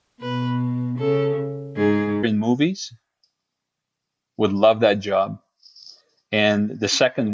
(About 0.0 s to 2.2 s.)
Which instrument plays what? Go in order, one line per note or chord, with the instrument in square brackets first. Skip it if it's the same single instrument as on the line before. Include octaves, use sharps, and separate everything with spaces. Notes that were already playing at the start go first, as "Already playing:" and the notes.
[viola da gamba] B2 [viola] B4
[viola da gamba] C#3 [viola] A4
[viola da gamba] G#2 [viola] G#4